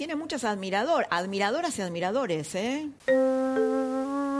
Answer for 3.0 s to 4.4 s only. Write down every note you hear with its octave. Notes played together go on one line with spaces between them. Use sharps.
C4 C5
A4
C#4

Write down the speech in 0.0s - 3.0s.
Tiene muchas admirador, admiradoras y admiradores, ¿eh?